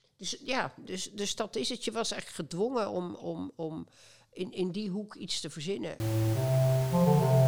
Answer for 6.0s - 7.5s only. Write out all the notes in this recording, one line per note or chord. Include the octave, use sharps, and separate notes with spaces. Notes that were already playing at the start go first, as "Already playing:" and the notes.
Already playing: A2
C3
F3
D3
C3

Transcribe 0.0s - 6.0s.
dus ja, dus, dus dat is het. Je was eigenlijk gedwongen om, om, om in, in die hoek iets te verzinnen.